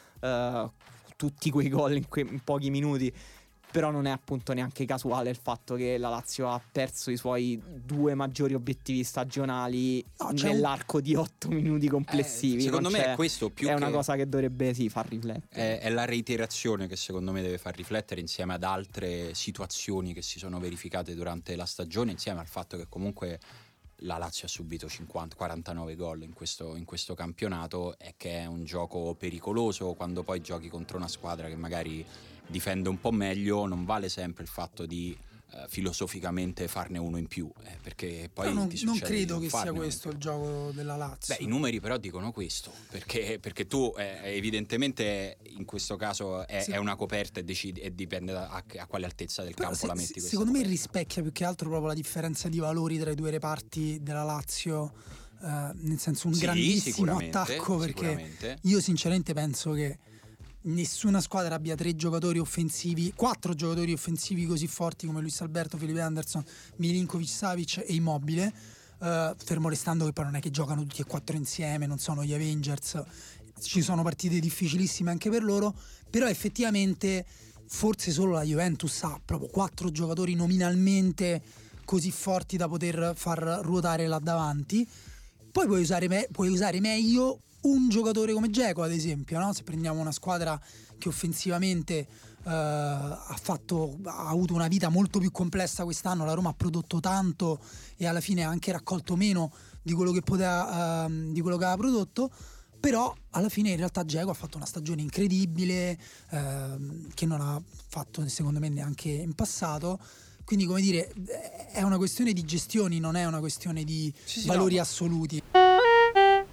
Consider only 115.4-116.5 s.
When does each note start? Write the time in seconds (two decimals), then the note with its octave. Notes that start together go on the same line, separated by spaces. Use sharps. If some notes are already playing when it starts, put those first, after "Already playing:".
115.55 F#4
115.80 B4
115.84 A#4
116.16 G4